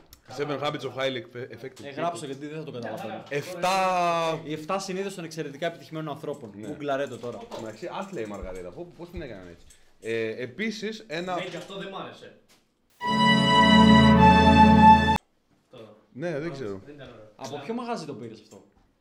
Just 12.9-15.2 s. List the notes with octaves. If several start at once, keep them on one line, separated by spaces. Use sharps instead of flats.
E2 C#3 F#3 A3 B5
A5
A5